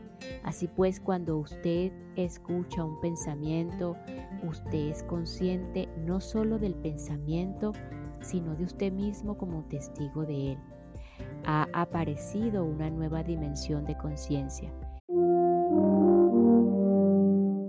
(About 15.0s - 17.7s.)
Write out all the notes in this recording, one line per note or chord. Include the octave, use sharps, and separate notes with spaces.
F2 F3 F4
G2 G3 D#4
F4
G2 G3 A#3
G3
G2 F3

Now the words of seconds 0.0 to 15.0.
Así pues, cuando usted escucha un pensamiento, usted es consciente no solo del pensamiento, sino de usted mismo como testigo de él. Ha aparecido una nueva dimensión de conciencia.